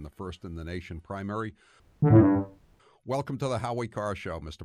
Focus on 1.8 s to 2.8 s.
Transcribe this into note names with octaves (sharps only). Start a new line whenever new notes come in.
D3
A2
G2